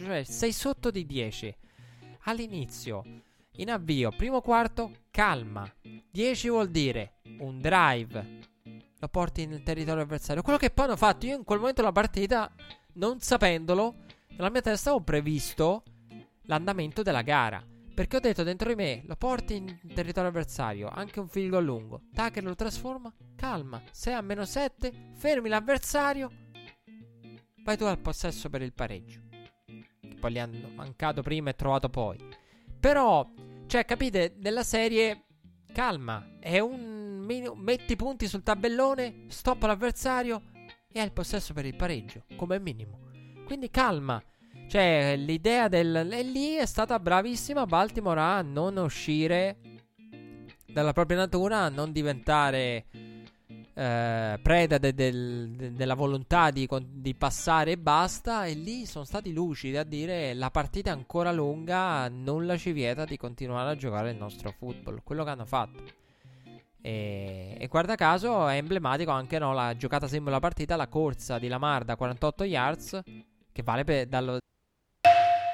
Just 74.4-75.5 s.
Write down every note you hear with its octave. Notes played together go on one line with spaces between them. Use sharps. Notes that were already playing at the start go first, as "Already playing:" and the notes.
F5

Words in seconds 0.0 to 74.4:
Cioè, sei sotto di 10 all'inizio. In avvio, primo quarto, calma. 10 vuol dire un drive. Lo porti nel territorio avversario. Quello che poi hanno fatto io in quel momento della partita, non sapendolo, nella mia testa ho previsto l'andamento della gara. Perché ho detto dentro di me, lo porti in territorio avversario, anche un field goal lungo. Tucker lo trasforma, calma, sei a meno 7, fermi l'avversario, vai tu al possesso per il pareggio. Che poi gli hanno mancato prima e trovato poi. Però, cioè, capite, nella serie, calma, è un metti punti sul tabellone, stoppa l'avversario e hai il possesso per il pareggio, come minimo. Quindi calma. Cioè, l'idea del... E lì è stata bravissima Baltimore a non uscire dalla propria natura, a non diventare eh, preda de, de, de, della volontà di, di, passare e basta. E lì sono stati lucidi a dire la partita è ancora lunga, nulla ci vieta di continuare a giocare il nostro football. Quello che hanno fatto. E, e guarda caso è emblematico anche no, la giocata simbola partita, la corsa di Lamar da 48 yards, che vale per, dallo,